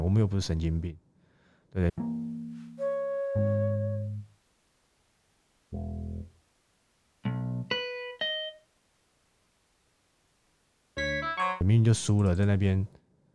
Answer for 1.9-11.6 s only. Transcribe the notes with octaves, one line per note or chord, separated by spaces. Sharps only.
E3 A#3
C#5
G#2 D#3
E1
B1
B4
D#5
D2 C#5 B6
E4
F#3 C5 C#5 C#6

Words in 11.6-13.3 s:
明明就输了，在那边